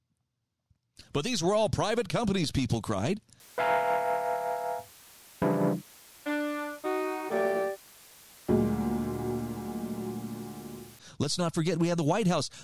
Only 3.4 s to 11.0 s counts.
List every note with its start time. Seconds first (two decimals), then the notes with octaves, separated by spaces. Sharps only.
3.58 B4 E5 F5 G#5 A#5
5.42 C#3 E3 F3 G3 D4 E4
6.27 D4
6.85 D#4 F#4
7.30 A#2 F#3 A3 G4 D5
8.48 D2 A#2 F#3 G#3